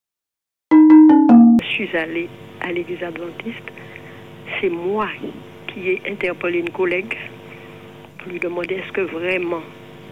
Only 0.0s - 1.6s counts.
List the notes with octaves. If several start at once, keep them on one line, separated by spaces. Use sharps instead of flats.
D#4
D#4
C#4
A#3